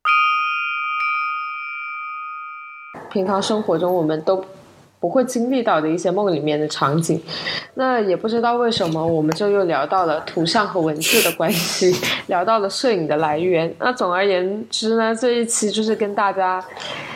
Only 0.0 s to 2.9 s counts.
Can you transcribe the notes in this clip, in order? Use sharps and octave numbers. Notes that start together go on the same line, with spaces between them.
D#6 F6 D7 D#7
D7